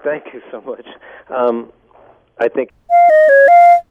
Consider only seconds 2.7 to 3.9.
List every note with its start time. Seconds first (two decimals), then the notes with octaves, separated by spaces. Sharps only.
2.91 F5
3.10 D#5
3.29 C#5
3.48 F5